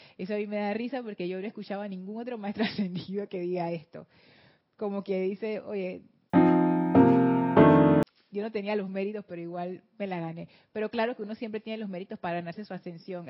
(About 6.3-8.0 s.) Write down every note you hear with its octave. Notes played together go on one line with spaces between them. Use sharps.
F3 C4 D#4
C3 F3 A#3
F2 D#3 A3 D4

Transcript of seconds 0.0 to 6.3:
Eso a mí me da risa porque yo no escuchaba a ningún otro maestro ascendido que diga esto. Como que dice, oye,